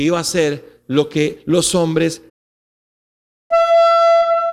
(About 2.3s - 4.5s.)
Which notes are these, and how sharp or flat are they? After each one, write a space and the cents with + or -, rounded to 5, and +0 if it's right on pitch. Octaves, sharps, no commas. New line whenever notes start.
E5 +35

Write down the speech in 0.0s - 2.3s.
iba a hacer lo que los hombres